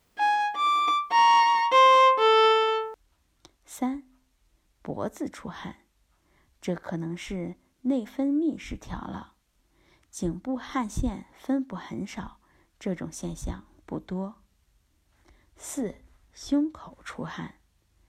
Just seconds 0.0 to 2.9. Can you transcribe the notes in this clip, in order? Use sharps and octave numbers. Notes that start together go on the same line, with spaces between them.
G#5
D6
A#5 C#6
C5
A4